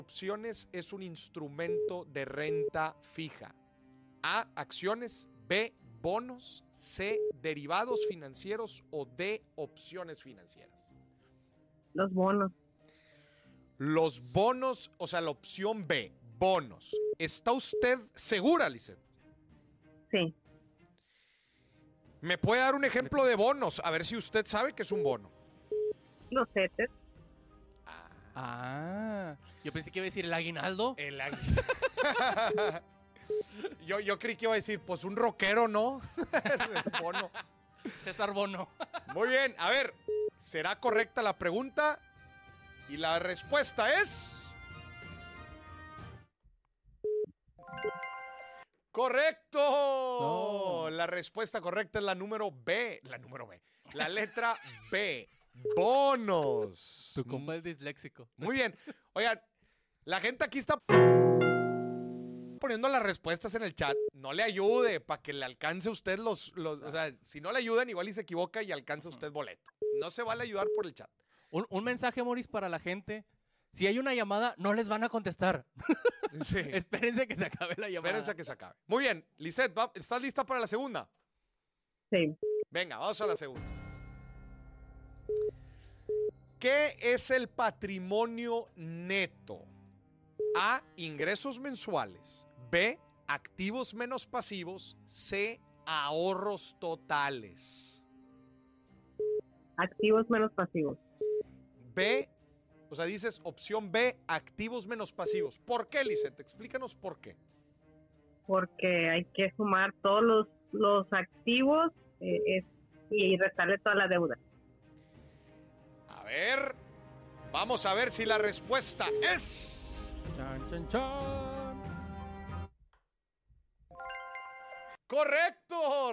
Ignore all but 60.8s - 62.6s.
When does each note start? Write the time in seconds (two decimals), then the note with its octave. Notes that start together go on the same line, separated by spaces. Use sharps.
60.89 B2 E3 F3 G#4
61.41 F5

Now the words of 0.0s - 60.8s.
opciones es un instrumento de renta fija? A, acciones, B, bonos, C, derivados financieros o D, opciones financieras. Los bonos. Los bonos, o sea, la opción B, bonos. ¿Está usted segura, Lisette? Sí. ¿Me puede dar un ejemplo de bonos? A ver si usted sabe que es un bono. Los CETES. Ah, yo pensé que iba a decir el aguinaldo. El águila. yo, yo creí que iba a decir, pues un rockero, ¿no? El bono. César Bono. Muy bien, a ver, ¿será correcta la pregunta? Y la respuesta es... ¡Correcto! La respuesta correcta es la número B. La número B. La letra B. Bonos. Tu compa es disléxico. Muy bien. Oigan, la gente aquí está